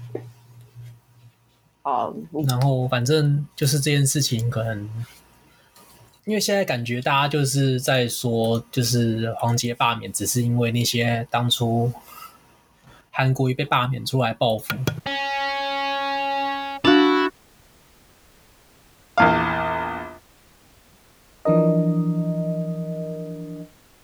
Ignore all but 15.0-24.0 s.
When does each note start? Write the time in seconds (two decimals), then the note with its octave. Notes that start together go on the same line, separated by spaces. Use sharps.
15.06 C#4
16.85 D4 E4 F#4 F5 A5
19.18 A#1 E2 F5
21.45 E3 F3 D4 A#4 D#5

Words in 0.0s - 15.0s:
好，然后反正就是这件事情，可能因为现在感觉大家就是在说，就是黄杰罢免，只是因为那些当初韩国瑜被罢免出来报复，